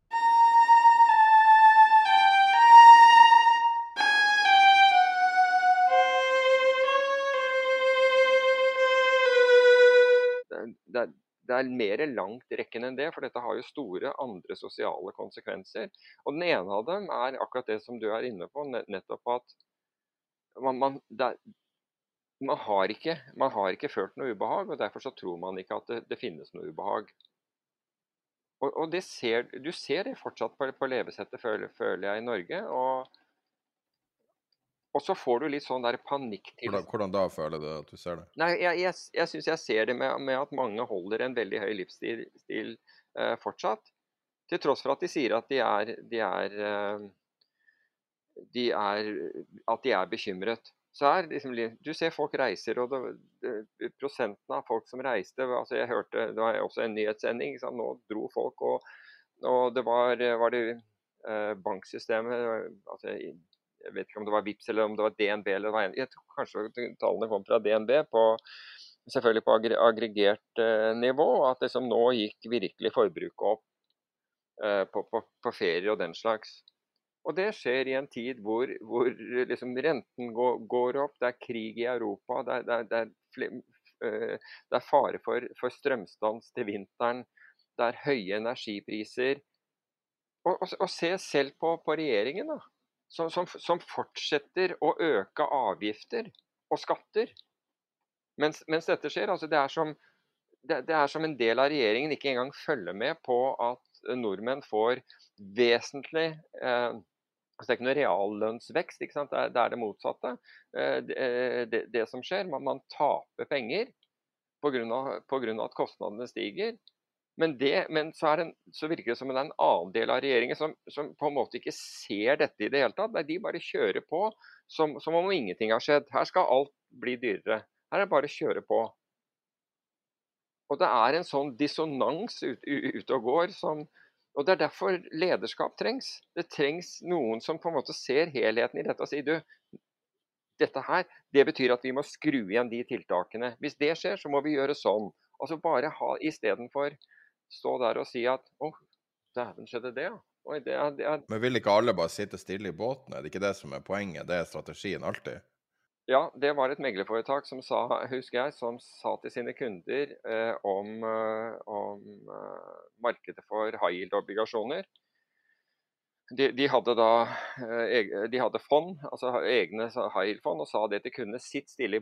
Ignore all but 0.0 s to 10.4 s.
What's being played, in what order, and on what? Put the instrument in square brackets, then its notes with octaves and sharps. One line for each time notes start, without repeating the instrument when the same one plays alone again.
[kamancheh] A#5
A5
G5
A#5
G#5
G5
F#5
C5
C#5
C5
C5
B4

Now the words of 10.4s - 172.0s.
Det, det, det er mer langt rekkende enn det, for dette har jo store andre sosiale konsekvenser. Og Den ene av dem er akkurat det som du er inne på, nettopp at man, man, det, man, har, ikke, man har, ikke, følt noe ubehag, og derfor så tror man ikke at det, det finnes noe ubehag. Og, og ser, Du ser det fortsatt på, på levesettet, føler, føler, jeg, i Norge. og og så får du litt sånn der panikk til hvordan, hvordan, da føler du at du ser det? Nei, Jeg, jeg, jeg syns jeg ser det med, med, at mange holder en veldig høy livsstil stil, uh, fortsatt. Til tross for at de sier at de er, de er, uh, de er At de er bekymret. Så er liksom, Du ser folk reiser, og det, prosenten av folk som reiste altså jeg hørte, Det var også en nyhetssending. Nå dro folk, og, og det var, var det eh, banksystemet altså jeg vet ikke om det var VIPS eller om det var DNB. eller hva Jeg tror kanskje tallene kom fra DNB, på, selvfølgelig på aggregert eh, nivå. At liksom nå gikk virkelig forbruket opp eh, på, på, på, ferier og den slags. Og det skjer i en tid hvor, hvor liksom renten går, går, opp, det er krig i Europa, det er, det er, det er, eh, det er fare for, for, strømstans til vinteren, det er høye energipriser. Og, og, og se selv på, på regjeringen. da som, som, som, fortsetter å øke avgifter og skatter. Mens, mens dette skjer. Altså det, er som, det, det, er som, en del av regjeringen ikke engang følger med på at nordmenn får vesentlig eh, altså Det er ikke noe reallønnsvekst, ikke? Det, er, det er det motsatte. Eh, det, det, som skjer, man, man taper penger pga. at kostnadene stiger. Men, men så, en, så, virker det som det er en annen del av regjeringen som, som, på en måte ikke ser dette i det hele tatt. De bare kjører på som, som, om ingenting har skjedd. Her skal alt bli dyrere. Her er det bare å kjøre på. Og det er en sånn dissonans ute ut og går som Og det er derfor lederskap trengs. Det trengs noen som på en måte ser helheten i dette og sier du, dette her, det betyr at vi må skru igjen de tiltakene. Hvis det skjer, så må vi gjøre sånn. Altså bare ha istedenfor stå der og si at å, dæven, skjedde det, ja. Oi, det er, det er... Men vil ikke alle bare sitte stille i båten? Er det ikke det som er poenget? Det er strategien alltid? Ja, det var et meglerforetak som sa, husker jeg, som sa til sine kunder eh, om, eh, om eh, markedet for high yield-obligasjoner. De, de, hadde da eh, de hadde fond, altså egne high yield-fond, og sa det til kundene sitt stille